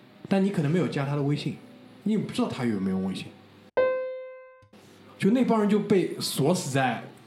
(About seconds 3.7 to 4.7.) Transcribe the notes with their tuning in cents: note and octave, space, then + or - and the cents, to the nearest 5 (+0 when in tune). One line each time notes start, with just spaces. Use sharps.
C5 -25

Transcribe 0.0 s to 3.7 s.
但你可能没有加他的微信，你也不知道他有没有微信，